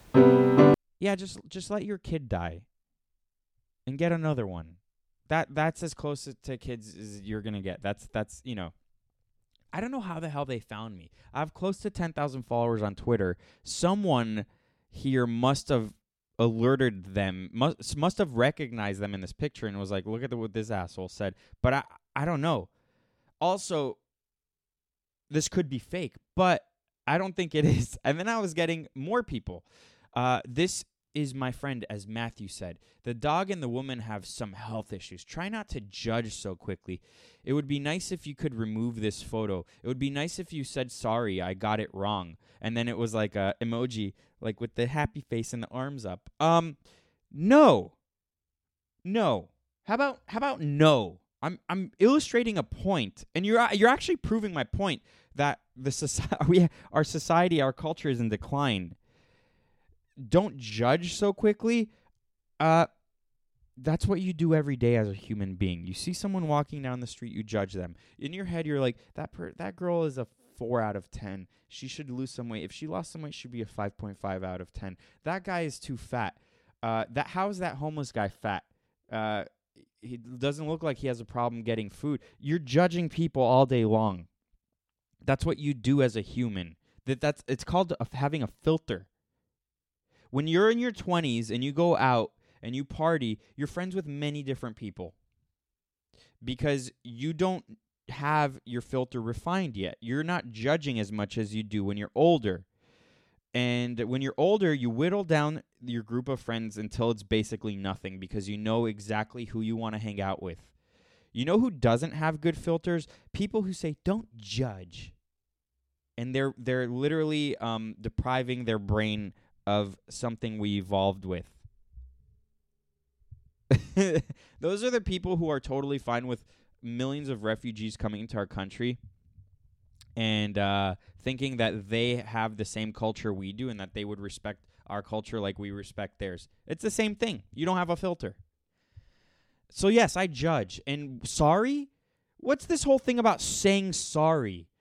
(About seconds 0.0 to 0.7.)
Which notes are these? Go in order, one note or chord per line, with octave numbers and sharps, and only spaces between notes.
C3 G3 B3
D3 G3 B3 D4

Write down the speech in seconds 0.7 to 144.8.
Yeah, just just let your kid die, and get another one. That that's as close to kids as you're gonna get. That's that's you know. I don't know how the hell they found me. I have close to ten thousand followers on Twitter. Someone here must have alerted them must must have recognized them in this picture and was like look at the, what this asshole said. But i i don't know. Also this could be fake but i don't think it is. And then i was getting more people. Uh this is my friend, as Matthew said. The dog and the woman have some health issues. Try not to judge so quickly. It would be nice if you could remove this photo. It would be nice if you said, sorry, I got it wrong. And then it was like a emoji, like with the happy face and the arms up. Um, no. No. How about, how about no? I'm, I'm illustrating a point, and you're, you're actually proving my point that the society, our society, our culture is in decline don't judge so quickly. Uh, that's what you do every day as a human being. You see someone walking down the street, you judge them. In your head, you're like, that per- that girl is a four out of ten. She should lose some weight. If she lost some weight, she'd be a five point five out of ten. That guy is too fat. Uh, that how is that homeless guy fat? Uh, he doesn't look like he has a problem getting food. You're judging people all day long. That's what you do as a human. That that's it's called having a filter when you're in your 20s and you go out and you party, you're friends with many different people because you don't have your filter refined yet. You're not judging as much as you do when you're older. And when you're older, you whittle down your group of friends until it's basically nothing because you know exactly who you want to hang out with. You know who doesn't have good filters? People who say don't judge. And they're they're literally um, depriving their brain of something we evolved with. Those are the people who are totally fine with millions of refugees coming into our country and uh, thinking that they have the same culture we do and that they would respect our culture like we respect theirs. It's the same thing. You don't have a filter. So, yes, I judge. And sorry? What's this whole thing about saying sorry?